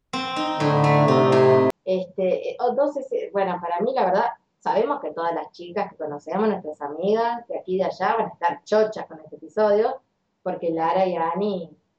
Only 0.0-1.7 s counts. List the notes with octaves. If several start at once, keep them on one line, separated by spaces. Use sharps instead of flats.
C4
D#4
A2 D3
A3
C3 D#4
A2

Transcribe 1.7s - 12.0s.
este, eh, o dos es- bueno, para mí la verdad, sabemos que todas las chicas que conocemos, nuestras amigas de aquí y de allá, van a estar chochas con este episodio, porque Lara y Ani,